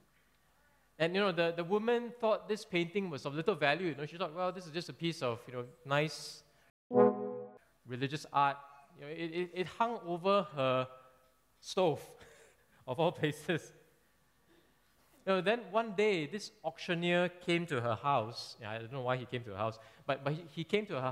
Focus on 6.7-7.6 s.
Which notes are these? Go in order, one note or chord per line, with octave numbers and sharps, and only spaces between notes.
B2 G#3 B3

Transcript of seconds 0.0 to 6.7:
And you know, the, the woman thought this painting was of little value. You know, she thought, well, this is just a piece of you know nice